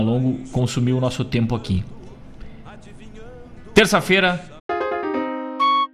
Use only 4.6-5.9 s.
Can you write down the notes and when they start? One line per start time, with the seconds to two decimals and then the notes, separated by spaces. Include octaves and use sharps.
4.69 F4 G#4
4.80 G#4 C5
4.91 F4 G#4
5.03 D#4 G4
5.14 C4 D#4
5.60 C#6